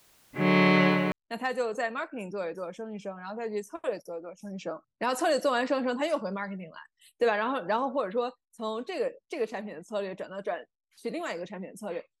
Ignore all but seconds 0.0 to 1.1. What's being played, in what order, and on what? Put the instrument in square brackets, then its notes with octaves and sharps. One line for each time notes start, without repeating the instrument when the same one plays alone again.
[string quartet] D3 F#3 G#3